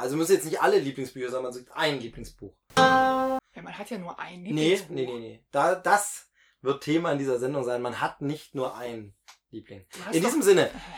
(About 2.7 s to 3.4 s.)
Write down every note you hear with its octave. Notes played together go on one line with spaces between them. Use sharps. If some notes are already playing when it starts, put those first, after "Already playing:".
C4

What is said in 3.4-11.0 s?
Ja, man hat ja nur ein Nee, Lieblingsbuch. nee, nee, nee. Da, das wird Thema in dieser Sendung sein. Man hat nicht nur einen Liebling. In diesem Sinne,